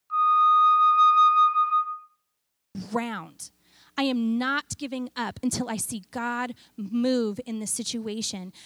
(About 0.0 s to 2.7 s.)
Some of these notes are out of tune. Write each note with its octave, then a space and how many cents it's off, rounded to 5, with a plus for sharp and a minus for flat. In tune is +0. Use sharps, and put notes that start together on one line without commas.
D#6 -10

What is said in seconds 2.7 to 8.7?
ground. I am not giving up until I see God move in the situation.